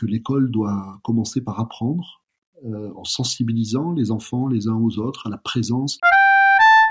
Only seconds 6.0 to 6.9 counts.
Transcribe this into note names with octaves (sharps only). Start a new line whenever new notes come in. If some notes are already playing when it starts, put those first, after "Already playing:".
F5
G5
A5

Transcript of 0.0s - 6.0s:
que l'école doit commencer par apprendre euh, en sensibilisant les enfants les uns aux autres, à la présence